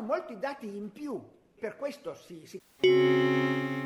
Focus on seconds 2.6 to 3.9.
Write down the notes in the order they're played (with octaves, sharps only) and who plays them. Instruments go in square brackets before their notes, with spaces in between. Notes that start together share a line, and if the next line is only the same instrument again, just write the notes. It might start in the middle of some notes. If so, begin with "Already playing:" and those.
[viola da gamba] C#3 C4 [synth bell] F#4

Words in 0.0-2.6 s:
molti dati in più, per questo si, si